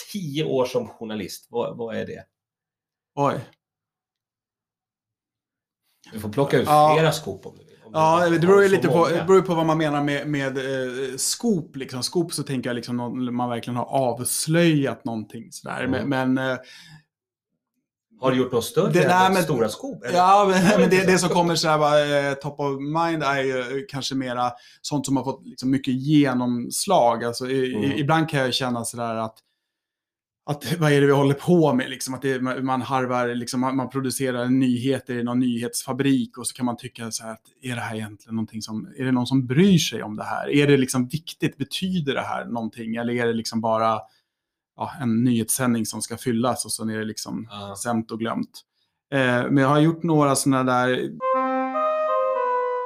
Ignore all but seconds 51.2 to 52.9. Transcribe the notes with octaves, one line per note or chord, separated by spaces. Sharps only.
C5
C4
D#5
C5
B4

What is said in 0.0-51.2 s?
tio år som journalist, vad, vad är det? Oj. Du får plocka ut Ja. flera skop om du vill. Ja, det beror ju lite på, det beror på vad man menar med, med eh, scoop. Liksom. Scoop så tänker jag liksom någon, man verkligen har avslöjat någonting sådär. Mm. Men, men eh, Har du gjort något större Det- nej, men- stora skop? Ja, men, men det, det som kommer så här, eh, top of mind är ju kanske mera sånt som har fått liksom mycket genomslag. Alltså, i, Mm. i, ibland kan jag känna sådär att, att vad är det vi håller på med? Liksom, att det, man harvar, liksom, man, man producerar nyheter i någon nyhetsfabrik och så kan man tycka så här att är det här egentligen någonting som, är det någon som bryr sig om det här? Är det liksom viktigt? Betyder det här någonting? Eller är det liksom bara ja, en nyhetssändning som ska fyllas och sen är det liksom Ja. sämt och glömt. Eh, men jag har gjort några sådana där,